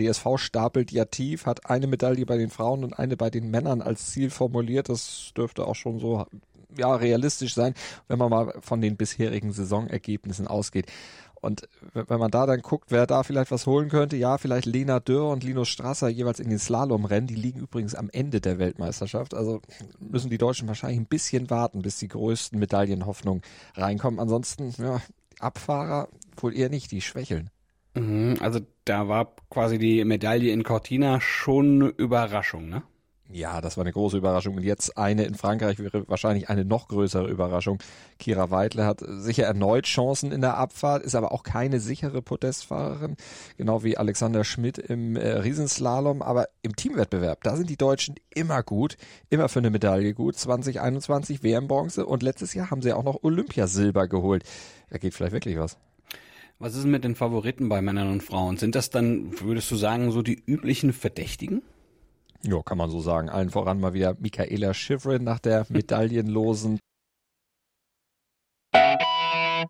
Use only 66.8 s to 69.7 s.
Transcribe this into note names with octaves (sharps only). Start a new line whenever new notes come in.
C#3 E5 F#5
E3 B5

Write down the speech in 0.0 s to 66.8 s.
DSV stapelt ja tief, hat eine Medaille bei den Frauen und eine bei den Männern als Ziel formuliert. Das dürfte auch schon so ja realistisch sein, wenn man mal von den bisherigen Saisonergebnissen ausgeht. Und wenn man da dann guckt, wer da vielleicht was holen könnte, ja, vielleicht Lena Dürr und Linus Strasser jeweils in den Slalomrennen, die liegen übrigens am Ende der Weltmeisterschaft. Also müssen die Deutschen wahrscheinlich ein bisschen warten, bis die größten Medaillenhoffnungen reinkommen. Ansonsten, ja, Abfahrer wohl eher nicht, die schwächeln. Mhm, Also da war quasi die Medaille in Cortina schon eine Überraschung, ne? Ja, das war eine große Überraschung. Und jetzt eine in Frankreich wäre wahrscheinlich eine noch größere Überraschung. Kira Weidle hat sicher erneut Chancen in der Abfahrt, ist aber auch keine sichere Podestfahrerin, genau wie Alexander Schmidt im äh, Riesenslalom. Aber im Teamwettbewerb, da sind die Deutschen immer gut, immer für eine Medaille gut. 2021 WM-Bronze und letztes Jahr haben sie auch noch Olympiasilber geholt. Da geht vielleicht wirklich was. Was ist mit den Favoriten bei Männern und Frauen? Sind das dann, würdest du sagen, so die üblichen Verdächtigen? Ja, kann man so sagen. Allen voran mal wieder Michaela Schifrin nach der medaillenlosen